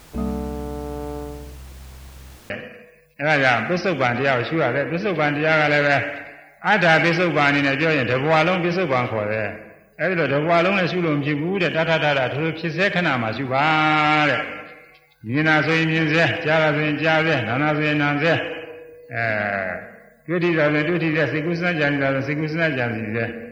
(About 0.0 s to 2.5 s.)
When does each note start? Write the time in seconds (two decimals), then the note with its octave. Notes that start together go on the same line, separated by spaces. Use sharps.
0.15 C2 D3 G3 A#3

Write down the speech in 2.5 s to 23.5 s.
အဲ့ဒါကြောင့်ပစ္စုပန်တရားကိုရှုရတယ်ပစ္စုပန်တရားကလည်းပဲအတ္တပစ္စုပန်အနေနဲ့ပြောရင်တဘွာလုံးပစ္စုပန်ခေါ်တယ်အဲဒီလိုတဘွာလုံးနဲ့ရှုလို့မဖြစ်ဘူးတဲ့တထထထထိုဖြစ်စေခဏမှာရှုပါတဲ့မြင်တာဆိုရင်မြင်စေကြားတာဆိုရင်ကြားစေနားနာဆိုရင်နားစေအဲတွေ့ထိတာဆိုတွေ့ထိတဲ့စိတ်ကူးစမ်းကြံနေတာဆိုစိတ်ကူးစမ်းကြံစီစေ